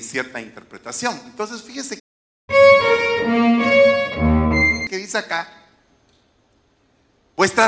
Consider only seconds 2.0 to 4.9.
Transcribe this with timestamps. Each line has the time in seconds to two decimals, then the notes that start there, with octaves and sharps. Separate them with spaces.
2.52 C#5
2.86 A#4
3.26 A#3
3.64 C#5
4.17 D#2
4.54 C7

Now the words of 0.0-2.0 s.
cierta interpretación. Entonces fíjese